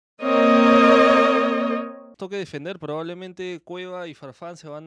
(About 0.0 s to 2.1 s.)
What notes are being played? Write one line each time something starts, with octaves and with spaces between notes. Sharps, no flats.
A#3 C4 A#4 C#5 D#5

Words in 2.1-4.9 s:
toque defender, probablemente Cueva y Farfán se van